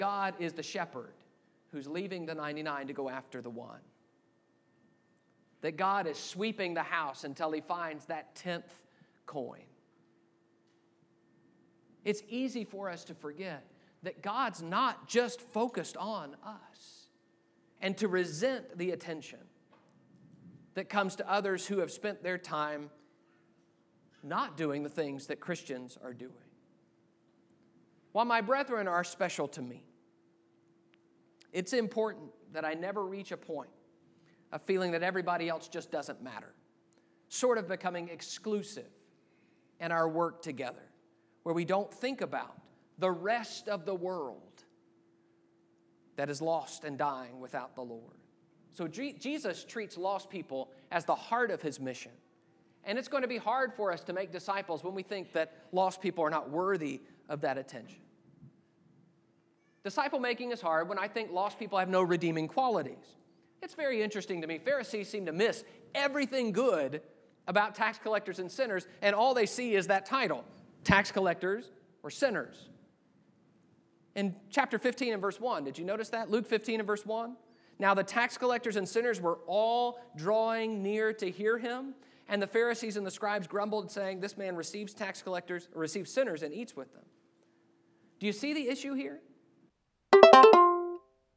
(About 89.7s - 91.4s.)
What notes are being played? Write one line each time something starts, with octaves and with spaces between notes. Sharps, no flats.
G4
E5
C4
A4
F4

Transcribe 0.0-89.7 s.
God is the shepherd who's leaving the 99 to go after the one that God is sweeping the house until he finds that 10th coin. It's easy for us to forget that God's not just focused on us and to resent the attention that comes to others who have spent their time not doing the things that Christians are doing. While my brethren are special to me, it's important that I never reach a point a feeling that everybody else just doesn't matter, sort of becoming exclusive in our work together, where we don't think about the rest of the world that is lost and dying without the Lord. So Jesus treats lost people as the heart of his mission. And it's going to be hard for us to make disciples when we think that lost people are not worthy of that attention. Disciple making is hard when I think lost people have no redeeming qualities. It's very interesting to me. Pharisees seem to miss everything good about tax collectors and sinners, and all they see is that title tax collectors or sinners. In chapter 15 and verse 1, did you notice that? Luke 15 and verse 1. Now the tax collectors and sinners were all drawing near to hear him, and the Pharisees and the scribes grumbled, saying, This man receives tax collectors, receives sinners, and eats with them. Do you see the issue here?